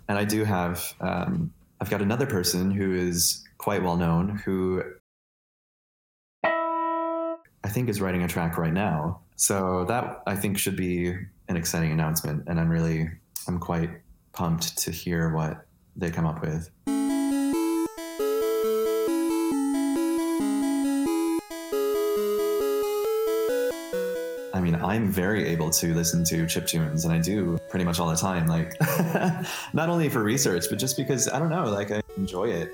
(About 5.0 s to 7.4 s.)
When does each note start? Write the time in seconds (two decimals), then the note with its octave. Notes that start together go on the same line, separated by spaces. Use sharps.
6.44 E4 D#5 E5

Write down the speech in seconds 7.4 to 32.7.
I think is writing a track right now. So that I think should be an exciting announcement, and I'm really I'm quite pumped to hear what they come up with. I mean, I'm very able to listen to chip tunes, and I do pretty much all the time. Like, not only for research, but just because I don't know, like I enjoy it.